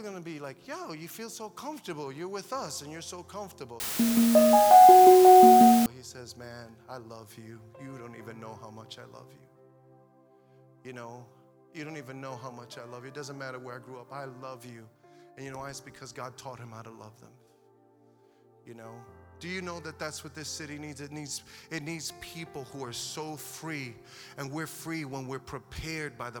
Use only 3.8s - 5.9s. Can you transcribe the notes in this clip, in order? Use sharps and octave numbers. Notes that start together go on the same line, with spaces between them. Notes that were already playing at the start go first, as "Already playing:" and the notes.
A#3
A#3
D#5
G#5
F#5
F#4
F#4
F#5
A#3
A#3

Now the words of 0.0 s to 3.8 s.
are going to be like, yo, you feel so comfortable. You're with us and you're so comfortable.